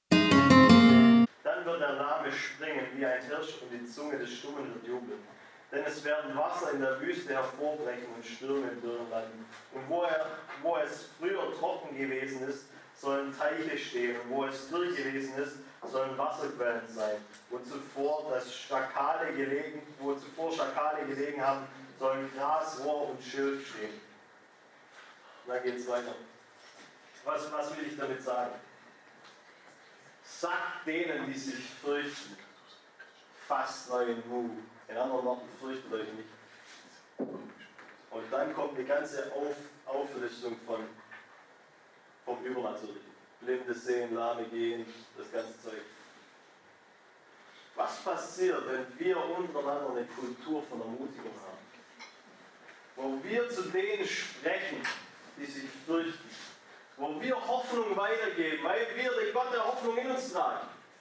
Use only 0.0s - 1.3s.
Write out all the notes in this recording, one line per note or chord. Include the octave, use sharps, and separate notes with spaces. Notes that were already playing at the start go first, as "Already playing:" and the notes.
G#3 D#4
C#4
C#3
C4
G#3
A#3
C3